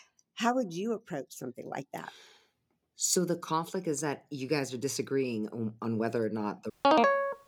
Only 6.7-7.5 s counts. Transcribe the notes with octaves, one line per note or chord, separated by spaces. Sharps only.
C#4
D#4
A#3
C#5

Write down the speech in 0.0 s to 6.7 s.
How would you approach something like that? So the conflict is that you guys are disagreeing on, on whether or not the,